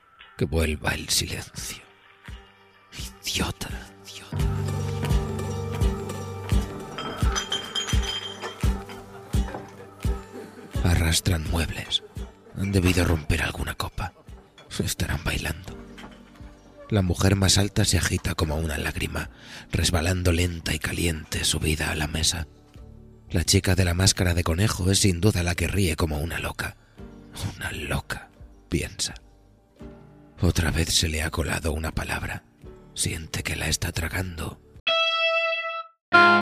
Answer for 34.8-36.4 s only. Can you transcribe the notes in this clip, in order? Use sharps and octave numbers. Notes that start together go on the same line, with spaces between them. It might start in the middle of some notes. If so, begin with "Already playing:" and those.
E5
G#2 F4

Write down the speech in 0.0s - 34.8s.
Que vuelva el silencio. Idiota. Arrastran muebles. Han debido romper alguna copa. Se estarán bailando. La mujer más alta se agita como una lágrima, resbalando lenta y caliente subida a la mesa. La chica de la máscara de conejo es sin duda la que ríe como una loca. Una loca, piensa. Otra vez se le ha colado una palabra. Siente que la está tragando